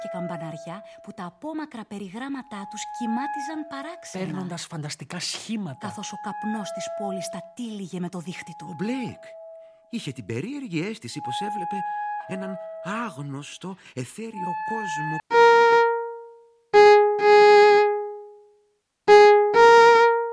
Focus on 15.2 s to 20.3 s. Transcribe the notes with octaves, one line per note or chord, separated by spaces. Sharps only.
A#4
G#4
G#4
G#4
A#4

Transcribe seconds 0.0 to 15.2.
και καμπαναριά που τα απόμακρα περιγράμματά τους κοιμάτιζαν παράξενα. Παίρνοντας φανταστικά σχήματα. Καθώς ο καπνός της πόλης τα τύλιγε με το δίχτυ του. Ο Μπλέικ είχε την περίεργη αίσθηση πως έβλεπε έναν άγνωστο εθέριο κόσμο